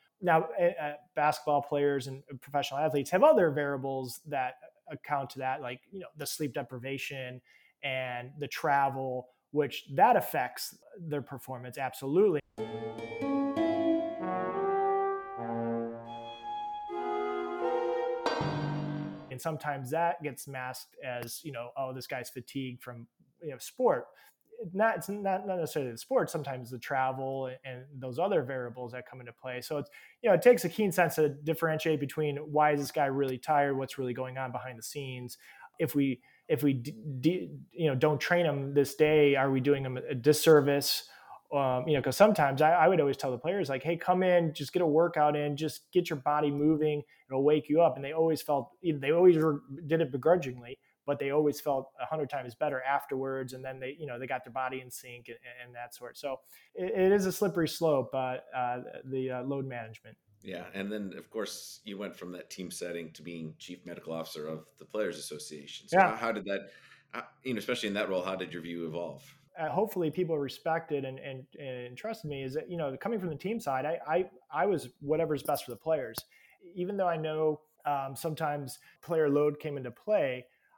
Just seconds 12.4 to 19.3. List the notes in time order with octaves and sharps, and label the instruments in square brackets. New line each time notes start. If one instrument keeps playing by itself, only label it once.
[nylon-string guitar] A#2 A4
A#4
C#4
E4 F4
[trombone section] E2 A#2 F#3
G4
A#2
[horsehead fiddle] G#5
[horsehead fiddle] B3 G#4 [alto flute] F4
[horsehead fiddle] A#4 [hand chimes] B4 G5
[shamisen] D#4
[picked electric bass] D3 G3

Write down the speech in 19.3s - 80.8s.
And sometimes that gets masked as you know, oh, this guy's fatigued from you know sport. Not it's not, not necessarily the sport. Sometimes the travel and those other variables that come into play. So it's you know it takes a keen sense to differentiate between why is this guy really tired, what's really going on behind the scenes. If we if we d- d- you know don't train them this day, are we doing them a disservice? Um, you know, because sometimes I, I, would always tell the players like, "Hey, come in, just get a workout in, just get your body moving. It'll wake you up." And they always felt they always did it begrudgingly, but they always felt a hundred times better afterwards. And then they, you know, they got their body in sync and, and that sort. So it, it is a slippery slope, but uh, the uh, load management. Yeah, and then of course you went from that team setting to being chief medical officer of the Players Association. So yeah. how, how did that, uh, you know, especially in that role, how did your view evolve? Uh, hopefully people respected and, and, and trusted me is that, you know, coming from the team side, I, I, I was whatever's best for the players. Even though I know um, sometimes player load came into play,